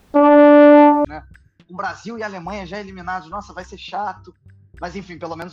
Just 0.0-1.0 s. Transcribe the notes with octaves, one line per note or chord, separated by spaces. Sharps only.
D4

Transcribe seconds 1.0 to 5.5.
né? Com o Brasil e a Alemanha já eliminados, nossa, vai ser chato. Mas enfim, pelo menos